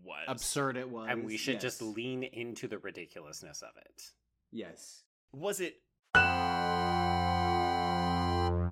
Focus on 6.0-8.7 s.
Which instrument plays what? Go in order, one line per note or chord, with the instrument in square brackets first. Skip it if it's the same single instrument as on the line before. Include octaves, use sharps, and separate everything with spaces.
[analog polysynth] F2 [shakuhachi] F#5 [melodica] G5 B5 C6 [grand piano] F#6 E7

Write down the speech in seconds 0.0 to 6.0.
was. Absurd it was. And we should yes. just lean into the ridiculousness of it. Yes. Was it